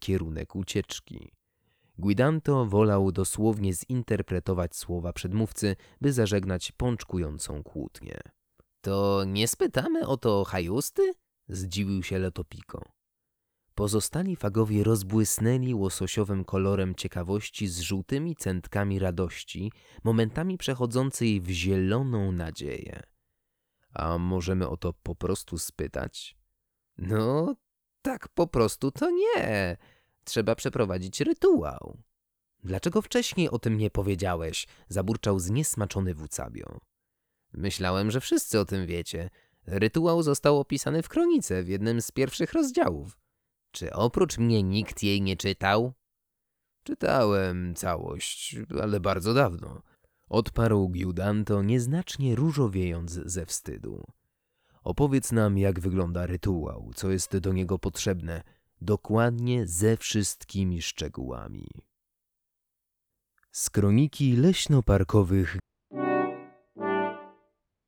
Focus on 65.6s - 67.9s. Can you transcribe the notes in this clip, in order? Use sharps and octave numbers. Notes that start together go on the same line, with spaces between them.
C3 D#3 G3 D4 F#4
A2 G3 D4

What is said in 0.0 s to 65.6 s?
kierunek ucieczki. Guidanto wolał dosłownie zinterpretować słowa przedmówcy, by zażegnać pączkującą kłótnię. To nie spytamy o to hajusty? Zdziwił się Letopiko. Pozostali fagowie rozbłysnęli łososiowym kolorem ciekawości z żółtymi centkami radości, momentami przechodzącej w zieloną nadzieję. A możemy o to po prostu spytać? No, tak po prostu to nie. Trzeba przeprowadzić rytuał. Dlaczego wcześniej o tym nie powiedziałeś? Zaburczał zniesmaczony Wucabio. Myślałem, że wszyscy o tym wiecie. Rytuał został opisany w kronice w jednym z pierwszych rozdziałów. Czy oprócz mnie nikt jej nie czytał? Czytałem całość, ale bardzo dawno. Odparł Giudanto, nieznacznie różowiejąc ze wstydu. Opowiedz nam, jak wygląda rytuał, co jest do niego potrzebne, dokładnie ze wszystkimi szczegółami. Z kroniki leśno-parkowych